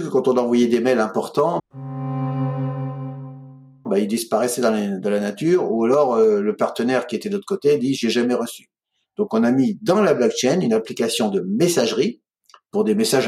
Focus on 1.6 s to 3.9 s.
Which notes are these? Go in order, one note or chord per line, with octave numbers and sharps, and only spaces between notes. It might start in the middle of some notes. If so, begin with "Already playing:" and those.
C#3 C4